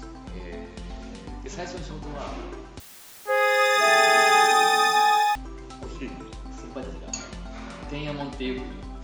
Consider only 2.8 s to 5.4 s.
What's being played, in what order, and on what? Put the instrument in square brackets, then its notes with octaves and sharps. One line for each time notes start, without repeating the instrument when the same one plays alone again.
[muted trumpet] G#4 [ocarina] C5 [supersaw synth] D#6 A6
[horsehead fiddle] A4 G5 [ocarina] E5
[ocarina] G#5
G#5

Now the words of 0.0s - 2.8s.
えで最初の仕事は